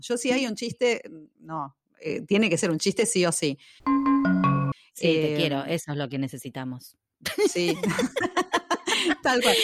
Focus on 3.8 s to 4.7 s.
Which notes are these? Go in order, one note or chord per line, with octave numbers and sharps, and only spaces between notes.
C#4
C#4
F#3
C#3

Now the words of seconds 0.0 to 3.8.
Yo si hay un chiste, no, eh, tiene que ser un chiste sí o sí.